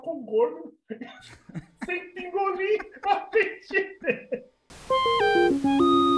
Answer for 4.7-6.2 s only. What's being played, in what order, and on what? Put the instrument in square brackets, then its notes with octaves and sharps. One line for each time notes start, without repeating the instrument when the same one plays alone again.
[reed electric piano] C5 [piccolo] C6
[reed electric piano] A#4
[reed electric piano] G#4 [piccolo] G5
[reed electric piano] F4
C#4
[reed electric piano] C#4 [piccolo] G#5
[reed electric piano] F4 [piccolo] D#6